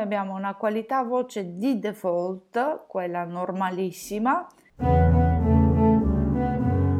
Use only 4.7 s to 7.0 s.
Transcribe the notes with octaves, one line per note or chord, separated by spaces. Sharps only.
E2 C#3 B3
B3
E2 C#3 A3
A3
D2 C#3 G3
B3
F#2 C#3 B3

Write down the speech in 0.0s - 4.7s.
abbiamo una qualità voce di default, quella normalissima,